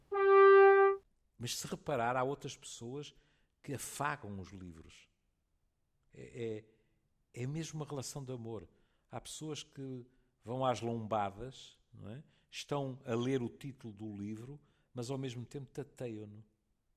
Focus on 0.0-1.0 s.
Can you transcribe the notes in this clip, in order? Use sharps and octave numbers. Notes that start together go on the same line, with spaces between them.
G4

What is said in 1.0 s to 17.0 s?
Mas se reparar, há outras pessoas que afagam os livros. É, é, é mesmo uma relação de amor. Há pessoas que vão às lombadas, é? estão a ler o título do livro mas ao mesmo tempo tateiam-no.